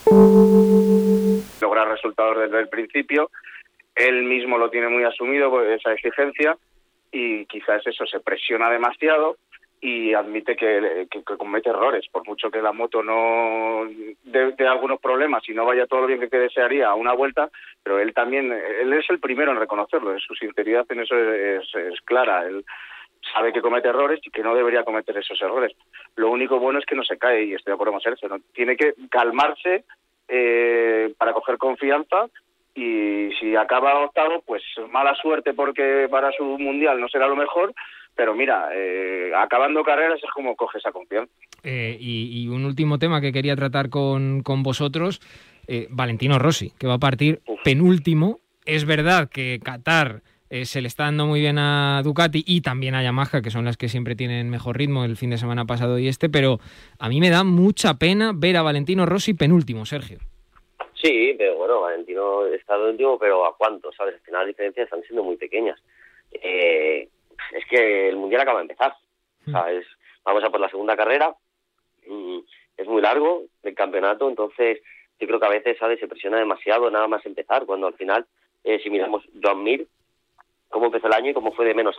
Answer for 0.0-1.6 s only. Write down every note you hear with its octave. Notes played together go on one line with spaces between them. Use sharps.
G3 A4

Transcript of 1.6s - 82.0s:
lograr resultados desde el principio. Él mismo lo tiene muy asumido, pues, esa exigencia, y quizás eso se presiona demasiado y admite que, comete errores, por mucho que la moto no dé algunos problemas y no vaya todo lo bien que, que desearía a una vuelta, pero él también, él es el primero en reconocerlo, su sinceridad en eso es, es clara, él sabe que comete errores y que no debería cometer esos errores. Lo único bueno es que no se cae, y estoy de acuerdo con Sergio, ¿no? tiene que calmarse eh, para coger confianza y si acaba octavo, pues mala suerte porque para su mundial no será lo mejor, pero mira, eh, acabando carreras es como coge esa confianza. Eh, y, y un último tema que quería tratar con, con vosotros, eh, Valentino Rossi, que va a partir penúltimo. Es verdad que Qatar eh, se le está dando muy bien a Ducati y también a Yamaha, que son las que siempre tienen mejor ritmo el fin de semana pasado y este, pero a mí me da mucha pena ver a Valentino Rossi penúltimo, Sergio. Sí, pero bueno, Valentino está de último, pero ¿a cuánto? ¿Sabes? Al final las diferencias están siendo muy pequeñas. Eh, es que el Mundial acaba de empezar. Es, vamos a por la segunda carrera, mm, es muy largo el campeonato, entonces yo creo que a veces, ¿sabes? Se presiona demasiado nada más empezar, cuando al final, eh, si miramos Joan Mir, cómo empezó el año y cómo fue de menos